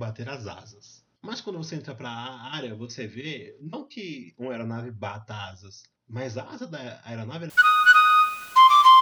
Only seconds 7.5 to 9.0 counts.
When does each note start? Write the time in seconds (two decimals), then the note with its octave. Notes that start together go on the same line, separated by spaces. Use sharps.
7.58 F#6
7.63 D#6
7.85 F#6
7.94 D#6
8.56 C6
8.70 D6
8.84 C6